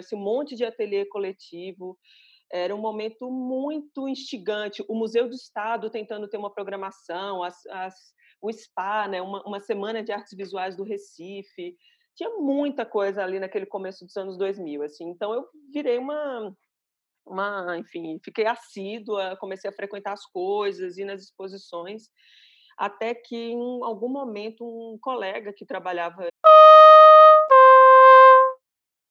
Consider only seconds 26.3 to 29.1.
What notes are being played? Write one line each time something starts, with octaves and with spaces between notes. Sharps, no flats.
D#5
C5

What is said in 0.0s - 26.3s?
assim, um monte de ateliê coletivo era um momento muito instigante. O Museu do Estado tentando ter uma programação, as, as, o SPA, né, uma, uma semana de artes visuais do Recife. Tinha muita coisa ali naquele começo dos anos 2000, assim. Então eu virei uma uma, enfim, fiquei assídua, comecei a frequentar as coisas, ir nas exposições, até que em algum momento um colega que trabalhava